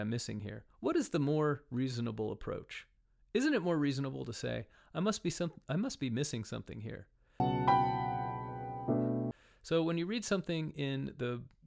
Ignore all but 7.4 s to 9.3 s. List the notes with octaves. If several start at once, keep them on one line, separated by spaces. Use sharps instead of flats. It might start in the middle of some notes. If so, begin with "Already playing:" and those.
Already playing: C#2 B2 F#3 F#5 A5
G5 B5
B2 A3 D4